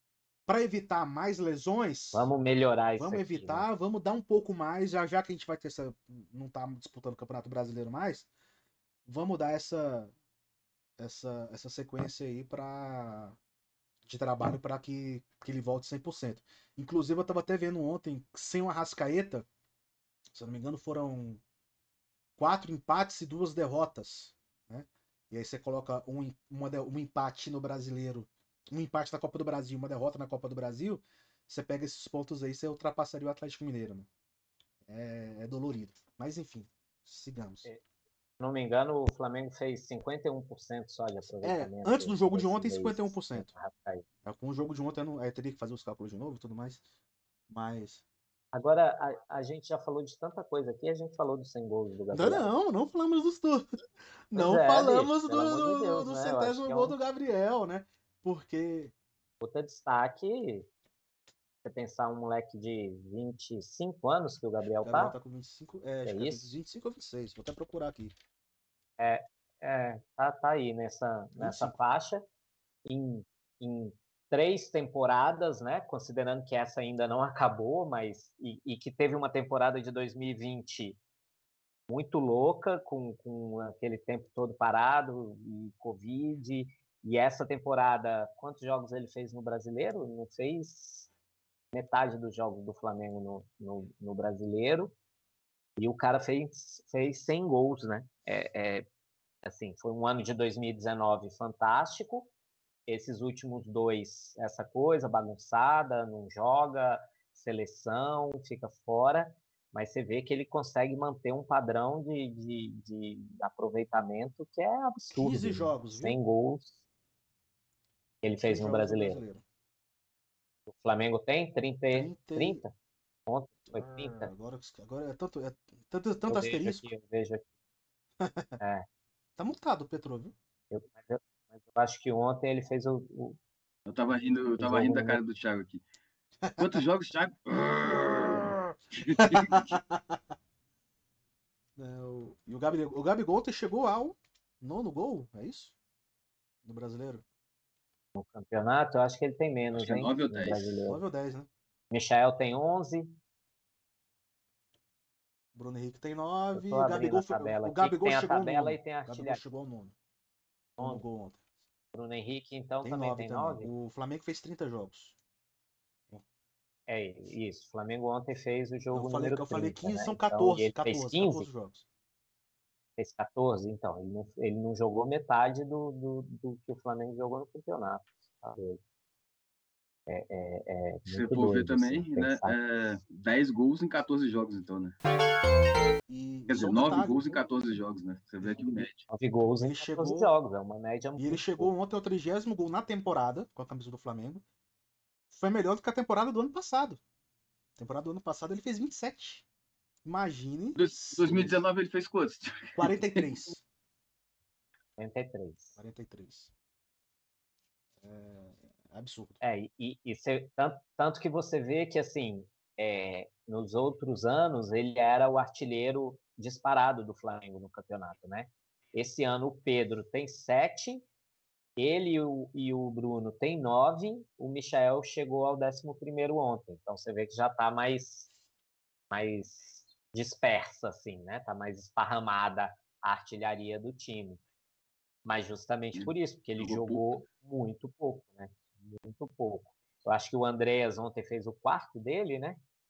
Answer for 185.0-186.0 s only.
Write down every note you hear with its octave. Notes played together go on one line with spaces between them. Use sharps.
D3 F4 G4 C#5 D5
A4 F5 C#6 F#6 G#6
E2 C5 C#7
C5 A#5
A1 A4 A#4 G5 B6 C7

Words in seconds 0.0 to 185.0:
Para evitar mais lesões, Vamos melhorar isso vamos aqui, né? evitar, vamos dar um pouco mais, já, já que a gente vai ter essa. não tá disputando o Campeonato Brasileiro mais, vamos dar essa essa, essa sequência aí para de trabalho para que, que ele volte 100%. Inclusive eu tava até vendo ontem, sem o Arrascaeta, se eu não me engano, foram quatro empates e duas derrotas, né? E aí você coloca um, uma, um empate no Brasileiro, um empate na Copa do Brasil, uma derrota na Copa do Brasil, você pega esses pontos aí, você ultrapassaria o Atlético Mineiro, né? É, é dolorido. Mas enfim, sigamos. É, Se não me engano, o Flamengo fez 51% só de aproveitamento. É, antes do jogo de ontem, mês 51%. contra o Arrascaeta. É, Com o jogo de ontem, eu, não, eu teria que fazer os cálculos de novo e tudo mais. Mas. Agora, a, a gente já falou de tanta coisa aqui, a gente falou dos 100 gols do Gabriel. não, não falamos dos todos. Não é, falamos bicho, do, amor de do, Deus, do né? Centésimo é gol um- do Gabriel, né? Porque. Puta destaque, você pensar um moleque de 25 anos que o Gabriel O Gabriel tá, tá com 25. É, É é isso? 25 ou 26. Vou até procurar aqui. é, tá, tá aí nessa, nessa 25. faixa, em, em três temporadas, né? Considerando que essa ainda não acabou, mas e, e que teve uma temporada de 2020 muito louca, com, com aquele tempo todo parado e Covid. E essa temporada, quantos jogos ele fez no Brasileiro? Não fez metade dos jogos do Flamengo no, no, no Brasileiro. E o cara fez, fez 100 gols, né? É, é, assim, foi um ano de 2019 fantástico. Esses últimos dois, essa coisa bagunçada, não joga, seleção, fica fora, mas você vê que ele consegue manter um padrão de, de, de aproveitamento que é absurdo. 15 né? jogos, viu? 100 gols ele fez 15 no jogos brasileiro. O Flamengo tem 30, 30. 30? Ontem foi Ah, 30. agora, agora é tanto, é tanto, tanto eu vejo asterisco. aqui, eu vejo aqui. Tá mutado o Petro, viu? Eu, mas, eu, mas eu acho que ontem ele fez o, o Eu tava rindo, eu tava rindo da cara do Thiago aqui. Quantos jogos, Thiago? É, o- e o Gabigol, o Gabigol ontem chegou ao nono gol, é isso? No brasileiro? no campeonato, eu acho que ele tem menos, Acho é hein? nove ou no dez. brasileiro. 9 ou 10, né? Michael tem 11. Bruno Henrique tem Eu 9. tô O Gabigol, a foi- tabela o Gabigol tem a chegou ao tabela nono. e tem a O Gabigol artilharia. chegou ao nono. Nono Nono. gol ontem. Bruno Henrique, então, Tem também 9 tem também. 9? O Flamengo fez 30 jogos. É isso. O Flamengo ontem fez o jogo Eu falei, número eu falei 30, 15, né? são Então, 14. e ele 14, fez 15, 14 jogos. fez 14, então. Ele não, ele não jogou metade do, do, do que o Flamengo jogou no campeonato. Tá. É, é, é Se você muito for ver doido, assim, também, né? pensar. É 10 gols em 14 jogos, então, né?